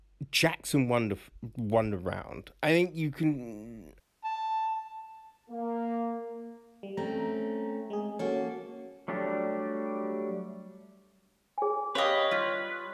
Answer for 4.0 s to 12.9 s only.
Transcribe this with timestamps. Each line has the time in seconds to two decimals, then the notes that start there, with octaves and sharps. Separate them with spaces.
4.25 A5
5.50 A#3
6.83 G3
6.97 A3 C4 C#4 A#5
7.90 G#3 G#4
8.19 A#3 C#4 F#4 A4
9.08 F#3 G3 A3 D4 G4
11.58 G#4 G#5
11.95 G4 B4 C#5 D#5 F5 G5
12.31 G3 F4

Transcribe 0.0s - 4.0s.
Jackson won the won the round. I think you can.